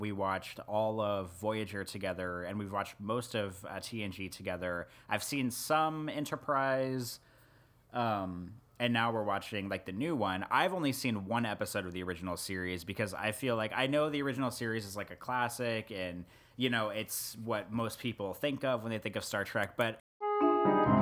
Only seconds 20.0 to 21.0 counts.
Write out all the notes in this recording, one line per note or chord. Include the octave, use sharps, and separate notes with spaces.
G#4
D4 F4 E5
G3 D#4
C#2 G#2 C3 C4